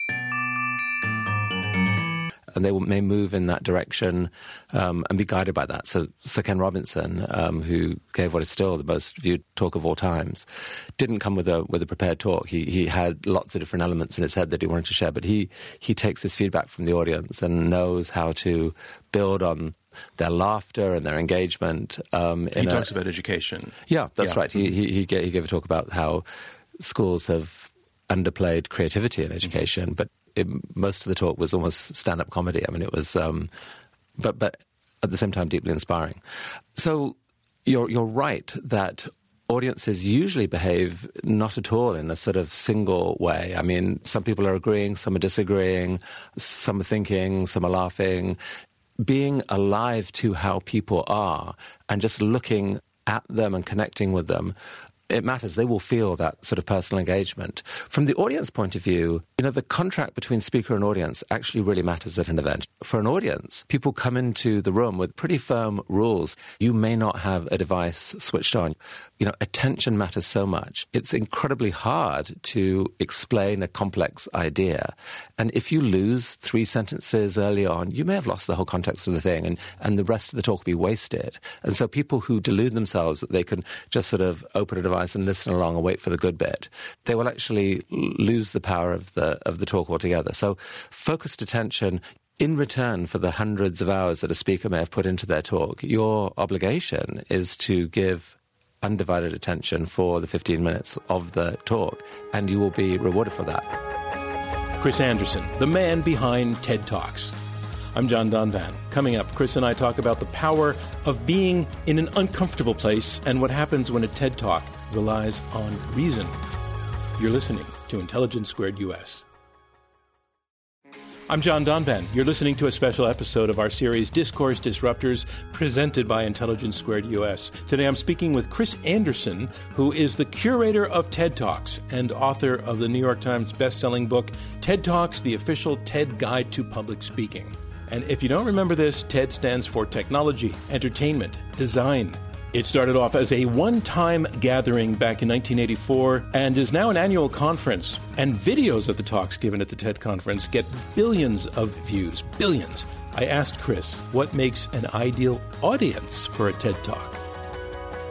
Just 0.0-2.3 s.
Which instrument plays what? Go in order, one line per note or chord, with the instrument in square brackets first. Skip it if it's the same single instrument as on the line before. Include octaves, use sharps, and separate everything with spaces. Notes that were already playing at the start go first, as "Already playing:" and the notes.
Already playing: [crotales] D7
[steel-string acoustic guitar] B2 [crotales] A6
[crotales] D6
D6
D7
[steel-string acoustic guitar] A2 [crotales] A6
[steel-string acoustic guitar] G#2 [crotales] D6
[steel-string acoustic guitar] F#2 [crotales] F#7
[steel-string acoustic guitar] G#2
[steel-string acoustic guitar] F#2 [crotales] C#7
[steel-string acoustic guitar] G#2
[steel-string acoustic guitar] E3 [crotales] A6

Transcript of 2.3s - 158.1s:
and they may move in that direction um, and be guided by that. So Sir Ken Robinson, um, who gave what is still the most viewed talk of all times, didn't come with a with a prepared talk. He he had lots of different elements in his head that he wanted to share, but he he takes his feedback from the audience and knows how to build on their laughter and their engagement. Um, he talks a, about education. Yeah, that's yeah. right. He, he, he, gave, he gave a talk about how schools have underplayed creativity in education, mm-hmm. but it, most of the talk was almost stand-up comedy. I mean, it was, um, but but at the same time, deeply inspiring. So you're you're right that audiences usually behave not at all in a sort of single way. I mean, some people are agreeing, some are disagreeing, some are thinking, some are laughing being alive to how people are and just looking at them and connecting with them it matters. They will feel that sort of personal engagement. From the audience point of view, you know, the contract between speaker and audience actually really matters at an event. For an audience, people come into the room with pretty firm rules. You may not have a device switched on. You know, attention matters so much. It's incredibly hard to explain a complex idea. And if you lose three sentences early on, you may have lost the whole context of the thing and, and the rest of the talk will be wasted. And so people who delude themselves that they can just sort of open a device and listen along and wait for the good bit, they will actually lose the power of the, of the talk altogether. So focused attention, in return for the hundreds of hours that a speaker may have put into their talk, your obligation is to give undivided attention for the 15 minutes of the talk, and you will be rewarded for that. Chris Anderson, the man behind TED Talks. I'm John Donvan. Coming up, Chris and I talk about the power of being in an uncomfortable place and what happens when a TED Talk relies on reason. You're listening to Intelligence Squared US. I'm John Donvan. You're listening to a special episode of our series Discourse Disruptors presented by Intelligence Squared US. Today I'm speaking with Chris Anderson, who is the curator of TED Talks and author of the New York Times best-selling book TED Talks: The Official TED Guide to Public Speaking. And if you don't remember this, TED stands for Technology, Entertainment, Design, it started off as a one time gathering back in 1984 and is now an annual conference. And videos of the talks given at the TED conference get billions of views. Billions. I asked Chris what makes an ideal audience for a TED Talk.